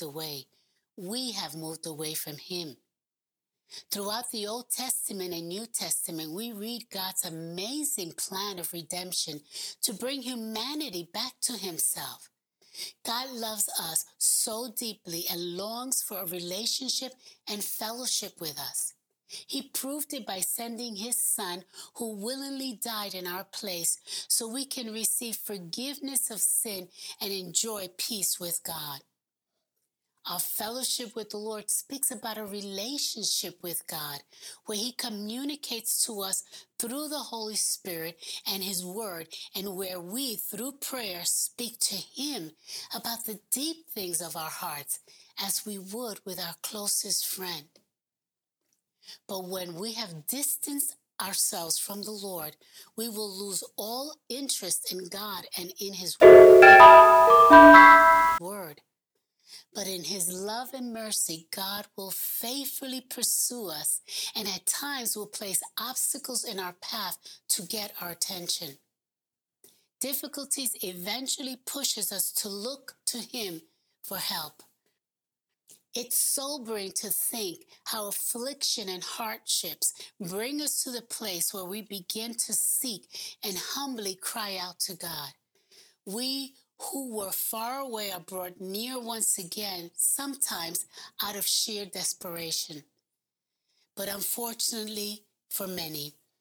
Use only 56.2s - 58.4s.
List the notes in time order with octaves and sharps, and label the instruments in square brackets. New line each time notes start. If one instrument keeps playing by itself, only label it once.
[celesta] F#4 G#4 A4 C5 D#5 E5
G5 F6 G#6 A6 D7 E7
E5 A5 B5 D#6
A#4 D6
D4 E5 B5 G6
B5 C#6 E6 G#6 B6 C7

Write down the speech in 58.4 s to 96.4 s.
Word. But in his love and mercy, God will faithfully pursue us and at times will place obstacles in our path to get our attention. Difficulties eventually pushes us to look to him for help. It's sobering to think how affliction and hardships bring us to the place where we begin to seek and humbly cry out to God. We who were far away are brought near once again, sometimes out of sheer desperation. But unfortunately for many,